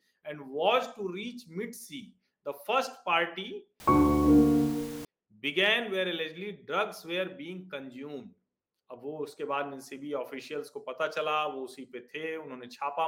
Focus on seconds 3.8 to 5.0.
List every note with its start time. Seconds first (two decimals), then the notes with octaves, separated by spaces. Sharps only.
3.87 D2 C#6
4.24 D3 A#3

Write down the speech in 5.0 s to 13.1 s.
began where allegedly drugs were being consumed अब वो उसके बाद म्यूनसिपी ऑफिशियल्स को पता चला, वो उसी पे थे, उन्होंने छापा